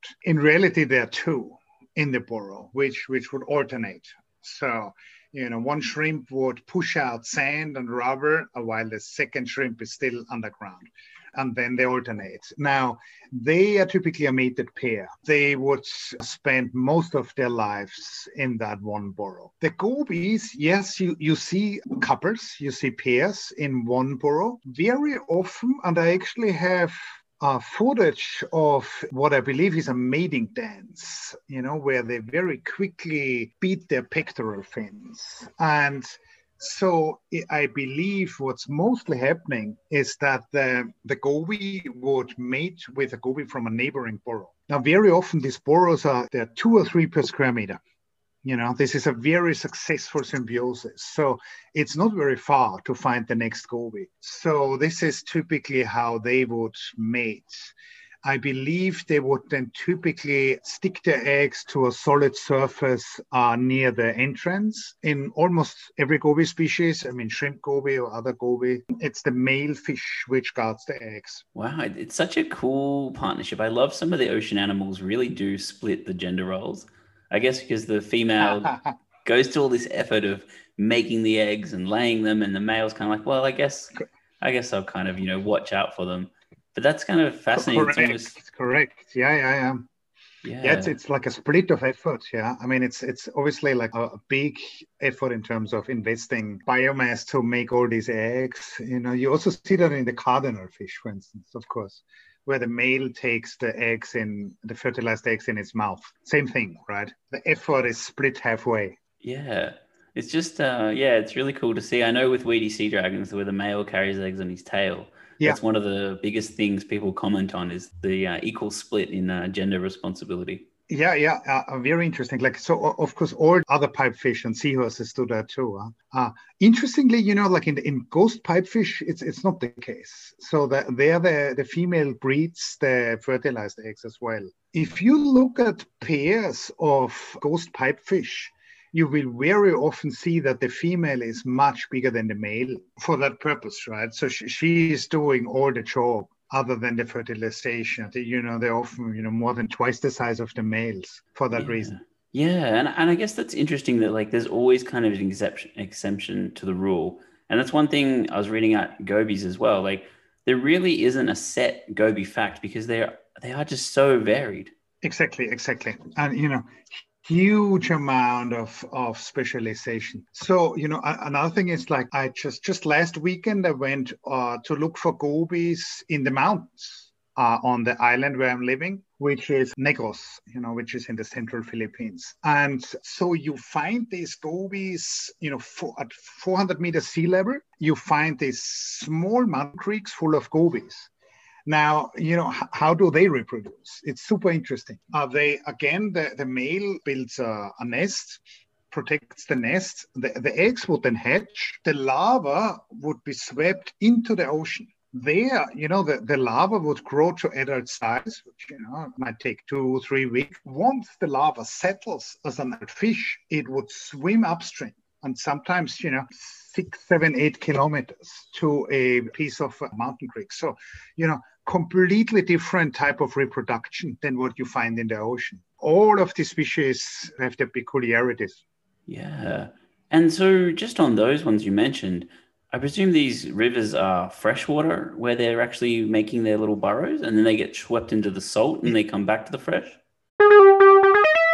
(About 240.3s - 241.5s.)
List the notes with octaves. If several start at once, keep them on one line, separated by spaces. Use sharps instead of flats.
G#4
G#4
G4
G4
G4
G#4
D#5
E5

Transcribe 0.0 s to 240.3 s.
In reality there are two in the burrow which which would alternate. So you know, one shrimp would push out sand and rubber while the second shrimp is still underground. And then they alternate. Now, they are typically a mated pair. They would spend most of their lives in that one burrow. The gobies, yes, you, you see couples, you see pairs in one burrow. Very often, and I actually have uh, footage of what I believe is a mating dance, you know, where they very quickly beat their pectoral fins. And so I believe what's mostly happening is that the, the goby would mate with a goby from a neighboring burrow. Now, very often these burrows are they're two or three per square meter. You know, this is a very successful symbiosis. So it's not very far to find the next goby. So this is typically how they would mate. I believe they would then typically stick their eggs to a solid surface uh, near the entrance. In almost every goby species, I mean, shrimp goby or other goby, it's the male fish which guards the eggs. Wow, it's such a cool partnership. I love some of the ocean animals really do split the gender roles. I guess because the female goes to all this effort of making the eggs and laying them, and the male's kind of like, well, I guess, I guess I'll kind of you know watch out for them. But that's kind of fascinating. Correct. Almost... Correct. Yeah, yeah, yeah. Yeah. yeah, it's, it's like a split of effort. Yeah, I mean, it's it's obviously like a, a, big effort in terms of investing biomass to make all these eggs. You know, you also see that in the cardinal fish, for instance, of course where the male takes the eggs in the fertilized eggs in its mouth. Same thing, right? The effort is split halfway. Yeah. It's just, uh, yeah, it's really cool to see. I know with weedy sea dragons, where the male carries eggs on his tail, yeah. that's one of the biggest things people comment on is the uh, equal split in uh, gender responsibility. Yeah, yeah, uh, very interesting. Like, so of course, all other pipefish and seahorses do that too. Huh? Uh, interestingly, you know, like in in ghost pipefish, it's it's not the case. So that there, the the female breeds the fertilized eggs as well. If you look at pairs of ghost pipefish, you will very often see that the female is much bigger than the male for that purpose, right? So she, she is doing all the job other than the fertilization. You know, they're often, you know, more than twice the size of the males for that yeah. reason. Yeah, and, and I guess that's interesting that like there's always kind of an exception exemption to the rule. And that's one thing I was reading at Gobies as well. Like there really isn't a set Goby fact because they're they are just so varied. Exactly, exactly. And you know, huge amount of of specialization so you know another thing is like i just just last weekend i went uh, to look for gobies in the mountains uh, on the island where I'm living, which is Negros, you know, which is in the central Philippines. And so you find these gobies, you know, for, at 400 meters sea level, you find these small mountain creeks full of gobies. Now, you know, how do they reproduce? It's super interesting. Are they, again, the, the male builds a, a nest, protects the nest, the, the eggs would then hatch, the larva would be swept into the ocean there, you know, the, the larva would grow to adult size, which, you know, might take two, three weeks. Once the larva settles as an adult fish, it would swim upstream and sometimes, you know, six, seven, eight kilometers to a piece of mountain creek. So, you know, completely different type of reproduction than what you find in the ocean. All of these species have their peculiarities. Yeah. And so, just on those ones you mentioned, I presume these rivers are freshwater where they're actually making their little burrows and then they get swept into the salt and they come back to the fresh?